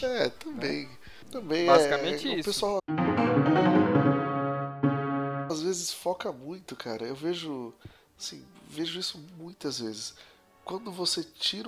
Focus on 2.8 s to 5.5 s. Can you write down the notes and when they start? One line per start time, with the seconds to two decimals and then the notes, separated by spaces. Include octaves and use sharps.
2.88 D#3
2.98 F2 F3
3.07 G#2 G#3
3.17 A#2 A#3
3.26 B2 B3
3.36 C#3 C#4
3.46 D#3 D#4
3.56 F#3 F#4
3.65 F3 F4
3.75 G#2 G#3
3.86 B2 B3
3.95 C#3 C#4
4.05 C#3 C#4
4.83 C#3 C#4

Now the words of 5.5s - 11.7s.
às vezes foca muito, cara. Eu vejo, assim, vejo isso muitas vezes. Quando você tira